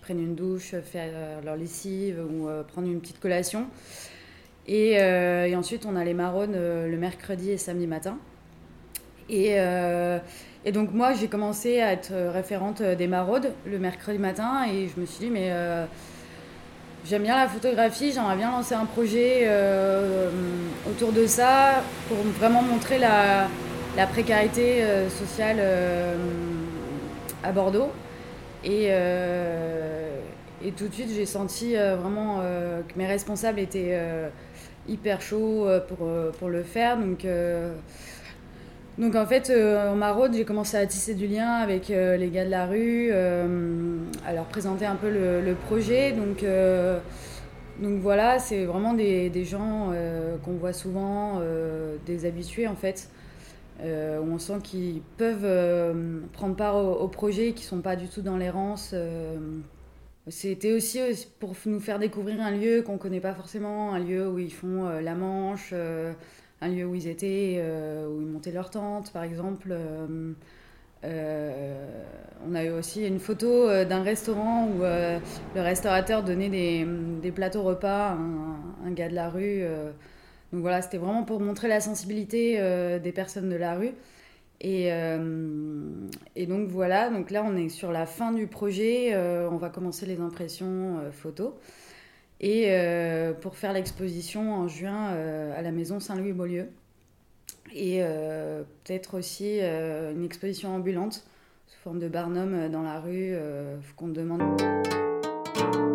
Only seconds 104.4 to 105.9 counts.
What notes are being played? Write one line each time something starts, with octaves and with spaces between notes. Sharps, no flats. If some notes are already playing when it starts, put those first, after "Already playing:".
Already playing: G2 E3 G3 A#3 C5 D5
G4 A4
A4
F#4 G#4
D#4
E4
A#2 F#3 A3 D4 D#4
D4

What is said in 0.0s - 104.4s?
prennent une douche, faire leur lessive ou prendre une petite collation. Et, euh, et ensuite, on a les maraudes euh, le mercredi et samedi matin. Et, euh, et donc moi, j'ai commencé à être référente des maraudes le mercredi matin et je me suis dit, mais j'aime bien la photographie, j'aimerais bien lancer un projet autour de ça pour vraiment montrer la, précarité sociale à Bordeaux. Et, Et tout de suite, j'ai senti vraiment que mes responsables étaient hyper chauds pour, pour le faire. Donc, donc en fait, en maraude, j'ai commencé à tisser du lien avec les gars de la rue, à leur présenter un peu le, projet. Donc donc voilà, c'est vraiment des, des gens euh, qu'on voit souvent, euh, des habitués en fait, euh, où on sent qu'ils peuvent prendre part au, projet, qui sont pas du tout dans l'errance. C'était aussi pour nous faire découvrir un lieu qu'on connaît pas forcément, un lieu où ils font la manche, un lieu où ils étaient, où ils montaient leur tente par exemple. Euh, on a eu aussi une photo euh, d'un restaurant où euh, le restaurateur donnait des, plateaux repas à un, gars de la rue. donc voilà, c'était vraiment pour montrer la sensibilité des personnes de la rue. Et, et, donc voilà, donc là on est sur la fin du projet, on va commencer les impressions photos. Et pour faire l'exposition en juin à la maison Saint-Louis-Beaulieu. Et euh, peut-être aussi euh, une exposition ambulante sous forme de barnum euh, dans la rue. Qu'on demande